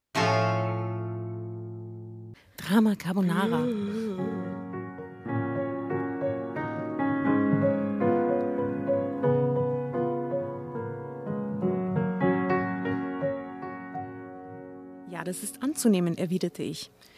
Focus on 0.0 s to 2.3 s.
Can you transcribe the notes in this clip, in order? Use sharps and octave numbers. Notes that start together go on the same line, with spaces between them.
A2 F3 C#4 F4 A4